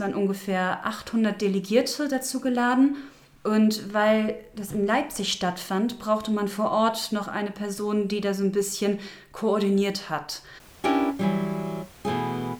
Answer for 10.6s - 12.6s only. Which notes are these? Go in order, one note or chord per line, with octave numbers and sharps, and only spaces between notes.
C#4 D4 E4 G4 A#4 B4
E3 F#3 G3
B2 E3 A3 G#4